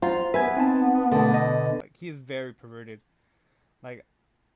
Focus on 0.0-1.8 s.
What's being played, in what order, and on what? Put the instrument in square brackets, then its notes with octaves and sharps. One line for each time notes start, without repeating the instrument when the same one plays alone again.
[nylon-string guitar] F4 [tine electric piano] C5 F#5 A#5
[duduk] B3 [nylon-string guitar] B4 [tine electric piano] E5 G#5 G#6
[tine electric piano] C4 D#4 A5
[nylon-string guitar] B2 D3 [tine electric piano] A3 A5
[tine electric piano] D#5